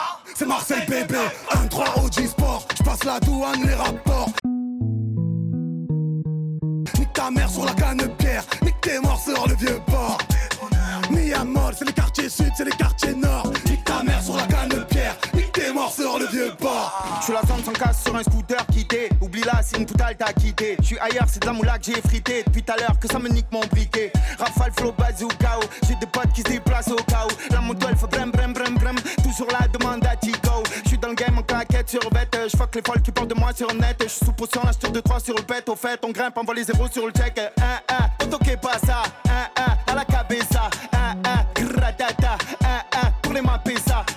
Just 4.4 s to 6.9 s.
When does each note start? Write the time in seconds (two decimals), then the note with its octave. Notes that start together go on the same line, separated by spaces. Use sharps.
4.44 B3
4.81 A2
5.17 E3
5.53 B3
5.89 D#3
6.25 D#3
6.62 D#3